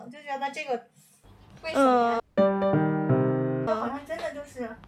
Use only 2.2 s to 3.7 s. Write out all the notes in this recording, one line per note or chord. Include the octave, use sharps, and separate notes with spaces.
G3 D5
D5
D#3
C3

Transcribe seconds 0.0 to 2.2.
我就觉得这个为什么？